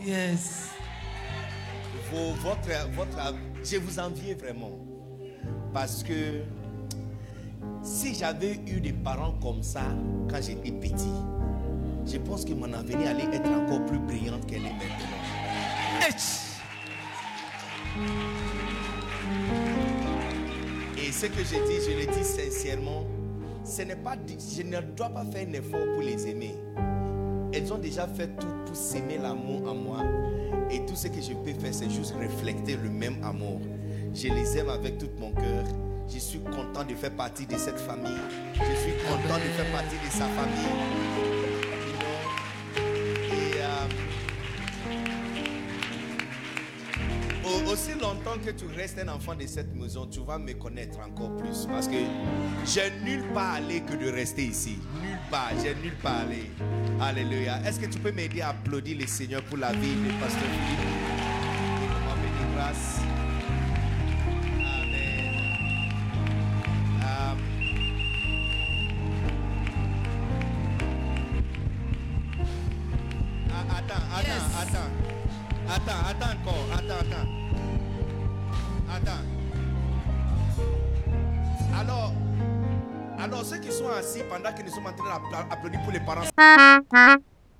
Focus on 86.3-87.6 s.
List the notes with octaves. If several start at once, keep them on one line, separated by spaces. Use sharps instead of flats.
D#4
C#4
B3
C#4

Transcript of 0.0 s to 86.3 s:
Yes. Vos- votre, votre, je vous enviais vraiment. Parce que si j'avais eu des parents comme ça quand j'étais petit, je pense que mon avenir allait être encore plus brillante qu'elle est maintenant. Et ce que je dis, je le dis sincèrement, je ne dois pas faire un effort pour les aimer. Elles ont déjà fait tout pour s'aimer l'amour en moi. Et tout ce que je peux faire, c'est juste refléter le même amour. Je les aime avec tout mon cœur. Je suis content de faire partie de cette famille. Je suis content de faire partie de sa famille. Aussi longtemps que tu restes un enfant de cette maison, tu vas me connaître encore plus. Parce que j'ai nulle part allé que de rester ici. Nulle part, j'ai nulle part allé. Alléluia. Est-ce que tu peux m'aider à applaudir le Seigneur pour la vie de Pasteur Philippe? Parents,